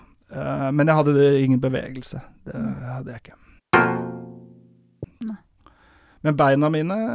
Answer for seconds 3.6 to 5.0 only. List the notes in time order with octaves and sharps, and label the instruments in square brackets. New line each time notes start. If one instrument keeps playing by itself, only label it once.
[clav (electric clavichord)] F2 B2 A#3 F4 F#4 G5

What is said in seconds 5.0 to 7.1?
Nei. Men beina mine